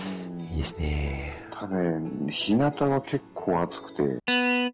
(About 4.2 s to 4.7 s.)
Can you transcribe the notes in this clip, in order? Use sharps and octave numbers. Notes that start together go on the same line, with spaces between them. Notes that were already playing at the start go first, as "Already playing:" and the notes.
B3